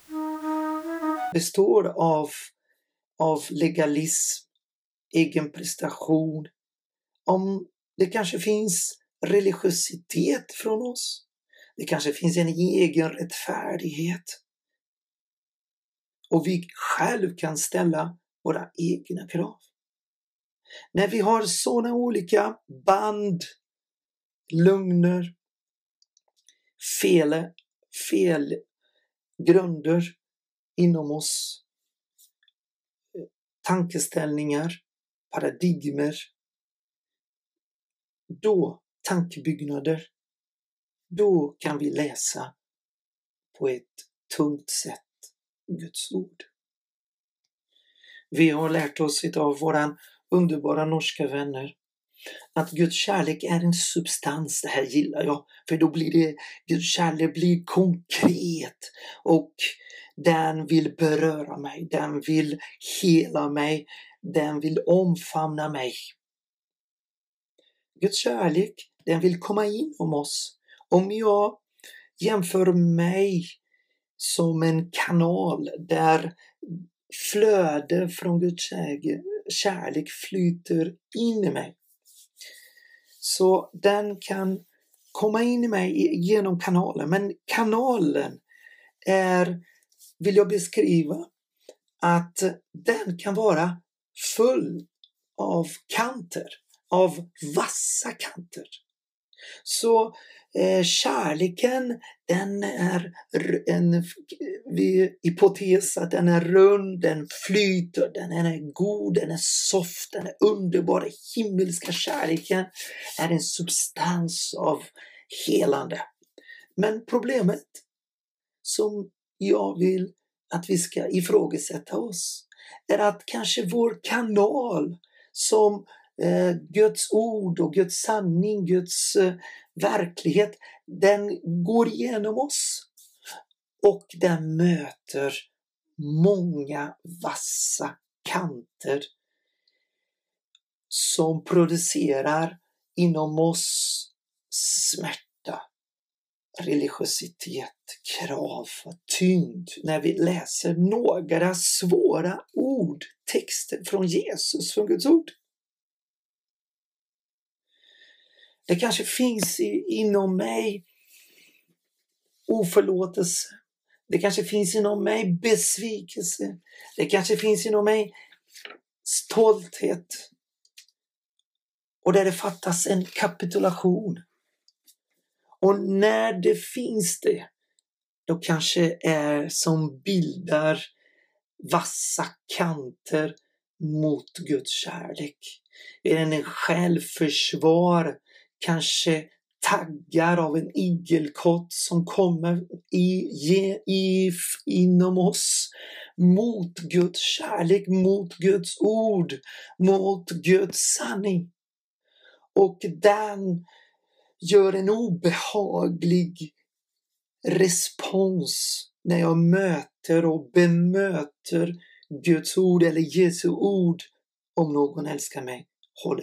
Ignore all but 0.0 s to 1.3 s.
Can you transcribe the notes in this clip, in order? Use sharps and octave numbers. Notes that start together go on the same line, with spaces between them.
D#4
D#4
E4
D#4
F#5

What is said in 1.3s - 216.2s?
består av, av legalism, egen prestation, om det kanske finns religiositet från oss. Det kanske finns en egen rättfärdighet. Och vi själv kan ställa våra egna krav. När vi har sådana olika band, lögner, fel, fel grunder inom oss, tankeställningar, paradigmer, då tankebyggnader, då kan vi läsa på ett tungt sätt Guds ord. Vi har lärt oss av våra underbara norska vänner att Guds kärlek är en substans, det här gillar jag, för då blir det, Guds kärlek blir konkret och den vill beröra mig, den vill hela mig, den vill omfamna mig. Guds kärlek, den vill komma in om oss. Om jag jämför mig som en kanal där flöde från Guds kärlek flyter in i mig så den kan komma in i mig genom kanalen. Men kanalen är, vill jag beskriva, att den kan vara full av kanter, av vassa kanter. Så eh, kärleken den är en hypotes att den är rund, den flyter, den är god, den är soft, den är underbar. Den himmelska kärleken är en substans av helande. Men problemet som jag vill att vi ska ifrågasätta oss är att kanske vår kanal som eh, Guds ord och Guds sanning, Guds eh, verklighet, den går igenom oss och den möter många vassa kanter som producerar inom oss smärta, religiositet, krav, tyngd när vi läser några svåra ord, texter från Jesus, från Guds ord. Det kanske finns i, inom mig oförlåtelse. Det kanske finns inom mig besvikelse. Det kanske finns inom mig stolthet. Och där det fattas en kapitulation. Och när det finns det, då kanske är som bildar vassa kanter mot Guds kärlek. Det är en självförsvar kanske taggar av en igelkott som kommer i, i, inom oss mot Guds kärlek, mot Guds ord, mot Guds sanning. Och den gör en obehaglig respons när jag möter och bemöter Guds ord eller Jesu ord. Om någon älskar mig håller